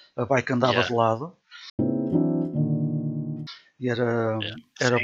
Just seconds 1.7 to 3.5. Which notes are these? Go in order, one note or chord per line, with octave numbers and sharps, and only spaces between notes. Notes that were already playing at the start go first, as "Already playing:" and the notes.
C#3 A#3 C4 D#4 E4 B4
E3 F#3 C4 D4 E4
A#2 D3 D#3